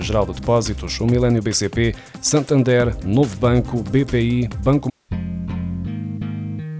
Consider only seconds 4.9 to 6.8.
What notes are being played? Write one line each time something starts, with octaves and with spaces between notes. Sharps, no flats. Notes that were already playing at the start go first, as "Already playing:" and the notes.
F1 F2 F3 G#3
F1 F2 F3 G#3
G#2 D#3 A#3
G#2 D#3 A#3
D#3